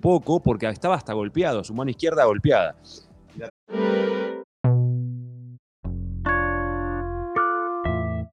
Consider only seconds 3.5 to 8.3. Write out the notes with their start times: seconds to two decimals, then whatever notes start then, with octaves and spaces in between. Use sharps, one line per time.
3.71 G3 A3 C4 A#4 B4
4.64 B2
5.85 F1
6.26 D4 F4 C#5 C#6 G#6
7.36 A4 D6 F6 F#6
7.85 E2 A2 E5